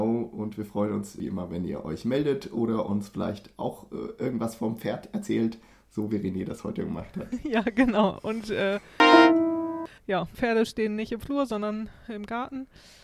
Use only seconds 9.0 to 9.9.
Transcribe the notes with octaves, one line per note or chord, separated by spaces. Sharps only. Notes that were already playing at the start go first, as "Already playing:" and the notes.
Already playing: C4 D#4 F4 A#4
E4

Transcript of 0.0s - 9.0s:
Und wir freuen uns wie immer, wenn ihr euch meldet oder uns vielleicht auch äh, irgendwas vom Pferd erzählt, so wie René das heute gemacht hat. Ja, genau. Und äh,